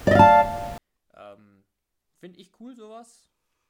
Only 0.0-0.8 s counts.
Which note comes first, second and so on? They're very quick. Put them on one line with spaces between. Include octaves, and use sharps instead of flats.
D5 D#5 F5 A5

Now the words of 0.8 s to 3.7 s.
Ähm, finde ich cool sowas.